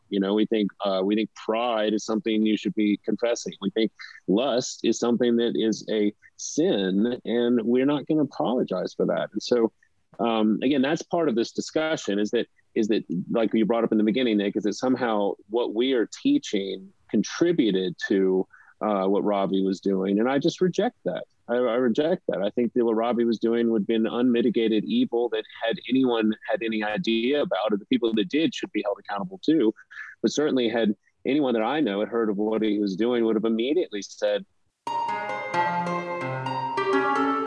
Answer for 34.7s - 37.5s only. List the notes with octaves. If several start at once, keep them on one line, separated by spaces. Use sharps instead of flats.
A#5
G#3
C5
F3
C5
C3
A#5
G4
C#4
A4